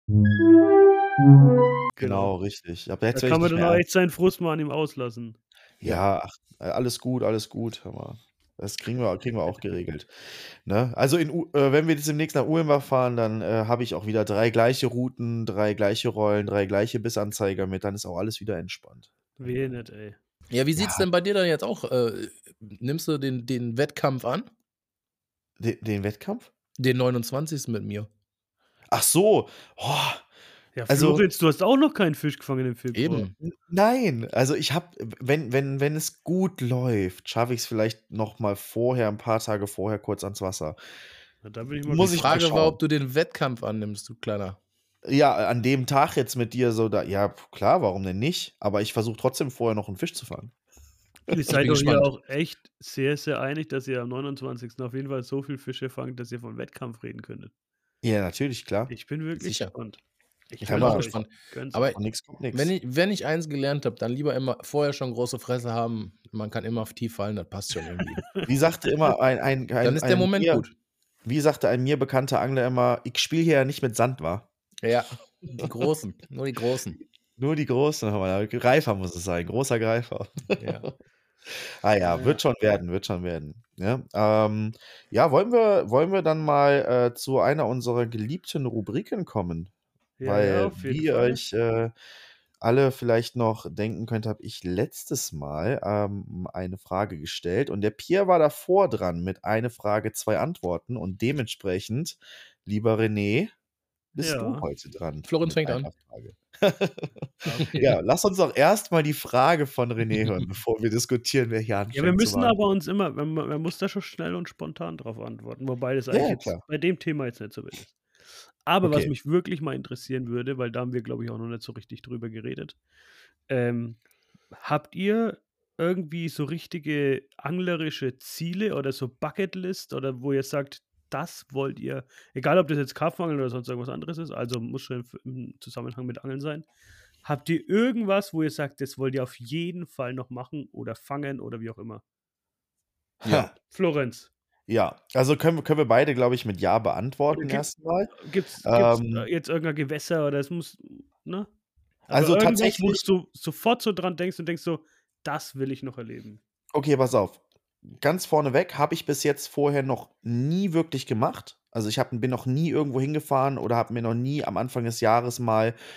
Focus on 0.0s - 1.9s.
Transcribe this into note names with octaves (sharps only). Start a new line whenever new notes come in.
G#2
G#6
E4
G4
G5
C#3
B3
B5
C6